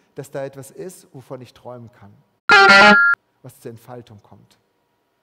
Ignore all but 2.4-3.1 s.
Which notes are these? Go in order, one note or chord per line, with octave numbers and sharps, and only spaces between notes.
G#4 F6
G4
G3 F6
G#3
G#6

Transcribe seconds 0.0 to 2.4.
dass da etwas ist, wovon ich träumen kann,